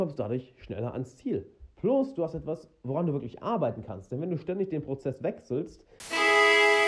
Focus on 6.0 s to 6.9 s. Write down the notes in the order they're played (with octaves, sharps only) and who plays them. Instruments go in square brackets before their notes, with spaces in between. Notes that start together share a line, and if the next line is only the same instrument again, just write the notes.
[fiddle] E4 G#4